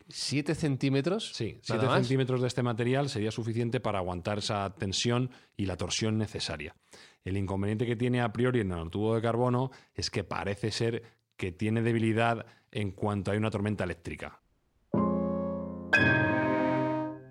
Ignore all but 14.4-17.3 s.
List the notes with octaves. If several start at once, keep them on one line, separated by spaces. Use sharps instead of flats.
F2 G#3 C#5 C6
F#2 A2 C3 D#4 G6 G#6 D#7
C3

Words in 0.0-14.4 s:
¿7 centímetros? Sí, ¿Nada 7 más? centímetros de este material sería suficiente para aguantar esa tensión y la torsión necesaria. El inconveniente que tiene a priori en el tubo de carbono es que parece ser que tiene debilidad en cuanto hay una tormenta eléctrica.